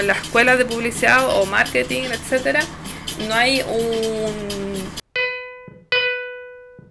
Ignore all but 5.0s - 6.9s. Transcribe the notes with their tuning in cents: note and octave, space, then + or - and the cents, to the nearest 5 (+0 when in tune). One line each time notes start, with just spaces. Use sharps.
B4 +20
B4 +5